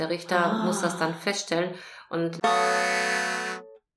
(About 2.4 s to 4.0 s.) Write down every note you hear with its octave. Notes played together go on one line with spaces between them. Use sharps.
F#3 A3 B3 A4 C#5 F5 D#6